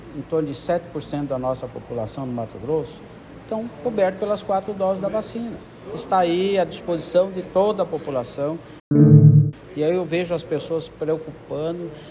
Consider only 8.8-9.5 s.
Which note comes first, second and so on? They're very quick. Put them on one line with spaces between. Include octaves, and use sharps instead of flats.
D3 A3 D#3 A2